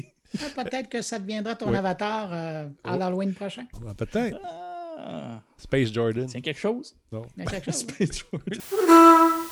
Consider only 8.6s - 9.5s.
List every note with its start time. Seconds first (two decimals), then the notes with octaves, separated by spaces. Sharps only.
8.71 G4
8.76 A4
8.81 F#4
8.87 E4